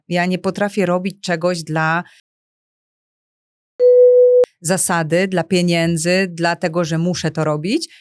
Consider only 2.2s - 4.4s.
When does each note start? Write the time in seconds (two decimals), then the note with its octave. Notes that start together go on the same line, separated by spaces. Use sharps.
3.80 B4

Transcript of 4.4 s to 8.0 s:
zasady, dla pieniędzy, dla tego, że muszę to robić.